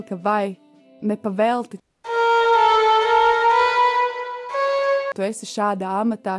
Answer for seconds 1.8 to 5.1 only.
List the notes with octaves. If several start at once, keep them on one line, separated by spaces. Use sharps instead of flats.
A#4
A4
A#4
B4
C#5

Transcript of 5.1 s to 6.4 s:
tu esi šādā amatā,